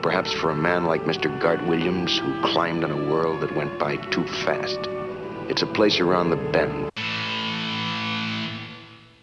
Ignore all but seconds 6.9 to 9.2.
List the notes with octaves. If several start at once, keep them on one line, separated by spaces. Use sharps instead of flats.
A2 E3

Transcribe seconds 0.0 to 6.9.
perhaps for a man like Mr. Gart Williams, who climbed on a world that went by too fast, it's a place around the bend